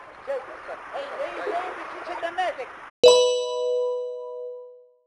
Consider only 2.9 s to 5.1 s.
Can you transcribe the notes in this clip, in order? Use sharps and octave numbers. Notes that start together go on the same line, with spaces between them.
B4 D#5 B5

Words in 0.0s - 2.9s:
شد شد دماتك